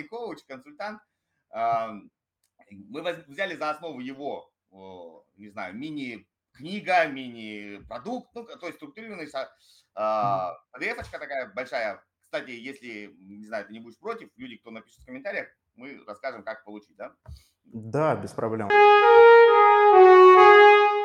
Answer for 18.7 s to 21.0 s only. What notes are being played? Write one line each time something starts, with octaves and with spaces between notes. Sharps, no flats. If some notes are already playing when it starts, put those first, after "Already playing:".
Already playing: G#4
A#4
G#4
F#4
G#4